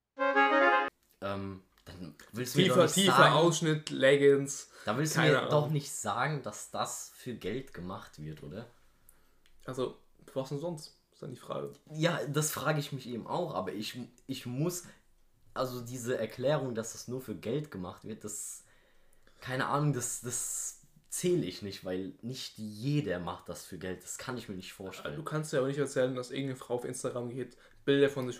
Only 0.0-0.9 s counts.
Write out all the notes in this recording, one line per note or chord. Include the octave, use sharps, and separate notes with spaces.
C#4 C5
C#4 G#4 C#5
C#4 D#4 D#5
F4 F5
G#4
C5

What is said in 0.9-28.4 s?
Ähm, dann willst du tiefer, mir doch nicht tiefer sagen, Ausschnitt, Leggings. Da willst du mir Ahnung. doch nicht sagen, dass das für Geld gemacht wird, oder? Also, was denn sonst? Ist dann die Frage. Ja, das frage ich mich eben auch, aber ich, ich muss, also diese Erklärung, dass das nur für Geld gemacht wird, das, keine Ahnung, das, das zähle ich nicht, weil nicht jeder macht das für Geld. Das kann ich mir nicht vorstellen. Du kannst ja aber nicht erzählen, dass irgendeine Frau auf Instagram geht, Bilder von sich